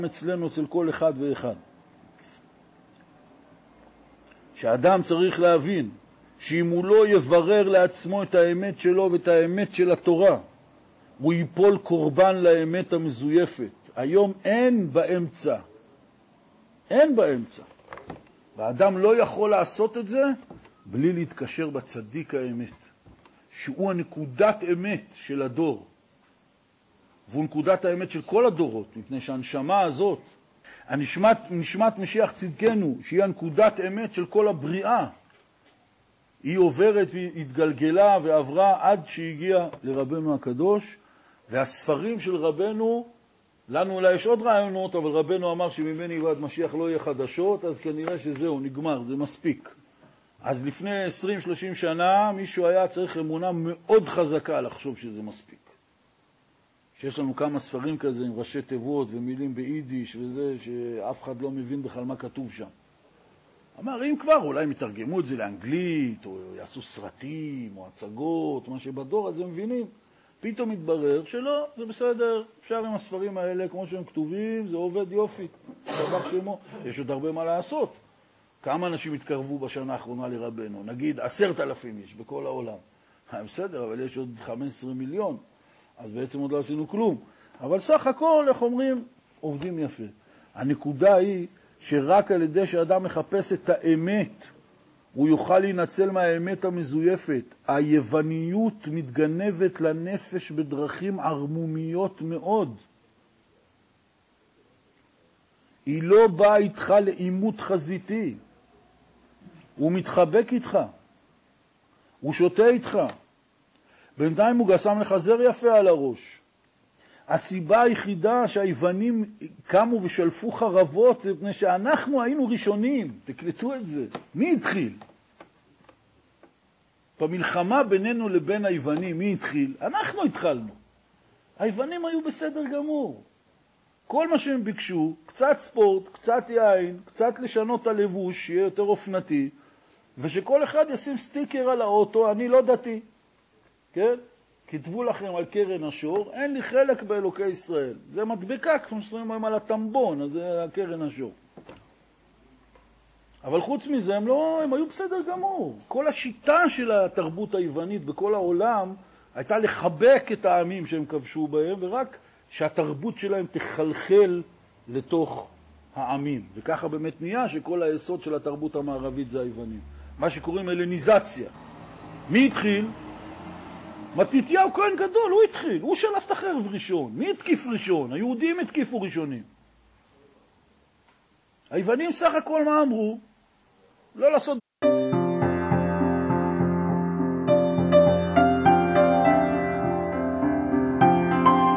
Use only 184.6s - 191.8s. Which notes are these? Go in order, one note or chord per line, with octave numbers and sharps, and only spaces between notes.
C3 D5
F3
F2
F2
C3
F3
F2
F2
C3
F3 D5
F2
D5
F2
C3 F5
F3 G5
C4 D5
D2 E5
C3
F3
C4
D2
C3
F3 G5
C4
C6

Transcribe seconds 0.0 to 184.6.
אצלנו, אצל כל אחד ואחד. שאדם צריך להבין שאם הוא לא יברר לעצמו את האמת שלו ואת האמת של התורה, הוא ייפול קורבן לאמת המזויפת. היום אין באמצע. אין באמצע. והאדם לא יכול לעשות את זה בלי להתקשר בצדיק האמת, שהוא הנקודת אמת של הדור, והוא נקודת האמת של כל הדורות, מפני שהנשמה הזאת, הנשמת, נשמת משיח צדקנו, שהיא הנקודת אמת של כל הבריאה, היא עוברת והתגלגלה ועברה עד שהגיעה לרבנו הקדוש, והספרים של רבנו, לנו אולי יש עוד רעיונות, אבל רבנו אמר שממני ועד משיח לא יהיה חדשות, אז כנראה שזהו, נגמר, זה מספיק. אז לפני 20-30 שנה מישהו היה צריך אמונה מאוד חזקה לחשוב שזה מספיק. שיש לנו כמה ספרים כזה עם ראשי תיבות ומילים ביידיש וזה, שאף אחד לא מבין בכלל מה כתוב שם. אמר, אם כבר, אולי הם יתרגמו את זה לאנגלית, או יעשו סרטים, או הצגות, מה שבדור הזה מבינים. פתאום מתברר שלא, זה בסדר, אפשר עם הספרים האלה, כמו שהם כתובים, זה עובד יופי, דבר שמו. יש עוד הרבה מה לעשות. כמה אנשים התקרבו בשנה האחרונה לרבנו? נגיד עשרת אלפים איש בכל העולם. אה, בסדר, אבל יש עוד 15 מיליון, אז בעצם עוד לא עשינו כלום. אבל סך הכל, איך אומרים, עובדים יפה. הנקודה היא שרק על ידי שאדם מחפש את האמת, הוא יוכל להינצל מהאמת המזויפת. היווניות מתגנבת לנפש בדרכים ערמומיות מאוד. היא לא באה איתך לעימות חזיתי. הוא מתחבק איתך, הוא שותה איתך. בינתיים הוא שם לך זר יפה על הראש. הסיבה היחידה שהיוונים קמו ושלפו חרבות זה מפני שאנחנו היינו ראשונים, תקלטו את זה. מי התחיל? במלחמה בינינו לבין היוונים, מי התחיל? אנחנו התחלנו. היוונים היו בסדר גמור. כל מה שהם ביקשו, קצת ספורט, קצת יין, קצת לשנות את הלבוש, שיהיה יותר אופנתי, ושכל אחד ישים סטיקר על האוטו, אני לא דתי, כן? כתבו לכם על קרן השור, אין לי חלק באלוקי ישראל. זה מדבקה, כמו ששמים היום על הטמבון, אז זה קרן השור. אבל חוץ מזה, הם, לא, הם היו בסדר גמור. כל השיטה של התרבות היוונית בכל העולם הייתה לחבק את העמים שהם כבשו בהם, ורק שהתרבות שלהם תחלחל לתוך העמים. וככה באמת נהיה שכל היסוד של התרבות המערבית זה היוונים. מה שקוראים הלניזציה. מי התחיל? מתתיהו כהן גדול, הוא התחיל, הוא שלף את החרב ראשון. מי התקיף ראשון? היהודים התקיפו ראשונים. היוונים סך הכל מה אמרו? לא לעשות